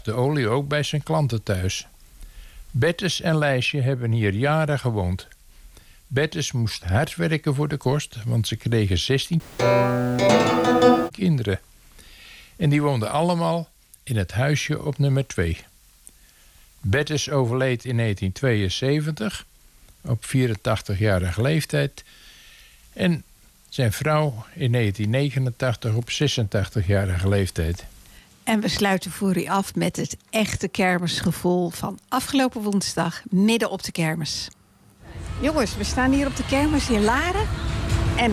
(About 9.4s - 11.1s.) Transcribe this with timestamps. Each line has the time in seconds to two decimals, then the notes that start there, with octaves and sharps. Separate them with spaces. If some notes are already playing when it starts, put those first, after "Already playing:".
9.59 B2 G3
10.19 G3
10.29 A2 E3 A3
10.40 A3
10.47 B3
10.64 B3
10.82 B3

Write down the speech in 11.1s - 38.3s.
kinderen. En die woonden allemaal in het huisje op nummer 2. Bertus overleed in 1972 op 84-jarige leeftijd. En zijn vrouw in 1989 op 86-jarige leeftijd. En we sluiten voor u af met het echte kermisgevoel van afgelopen woensdag midden op de kermis. Jongens, we staan hier op de kermis in Laren. En